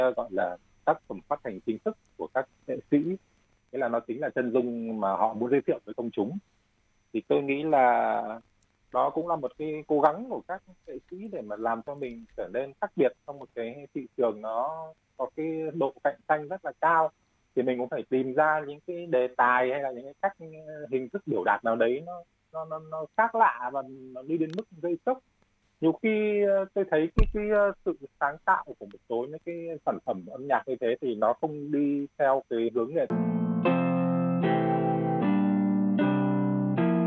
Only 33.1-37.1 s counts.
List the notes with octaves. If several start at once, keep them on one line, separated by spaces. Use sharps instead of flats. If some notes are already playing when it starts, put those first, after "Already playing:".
Already playing: A#2 F3 A3
C3 F3 C4 F4 C5
C3 E3 A3 C4 G4
A#2 G3 D4
C3 G3 D4
F3 A#3 E4